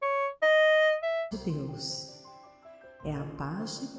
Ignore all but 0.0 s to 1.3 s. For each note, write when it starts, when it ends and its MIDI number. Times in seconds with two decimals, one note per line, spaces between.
0.02 0.27 73
0.43 0.96 75
1.03 1.24 76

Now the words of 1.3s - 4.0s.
de Deus. É a paz de